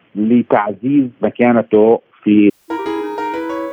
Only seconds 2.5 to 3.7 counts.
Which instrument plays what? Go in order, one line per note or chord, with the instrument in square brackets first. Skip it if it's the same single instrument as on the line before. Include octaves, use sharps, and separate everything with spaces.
[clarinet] E4 [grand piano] A#4
[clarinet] G4
[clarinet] E4 [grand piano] G#4
[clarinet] D#4
[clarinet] D#4 [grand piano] A#4
[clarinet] E4 [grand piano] B4
[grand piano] C#5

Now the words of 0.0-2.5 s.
لتعزيز مكانته في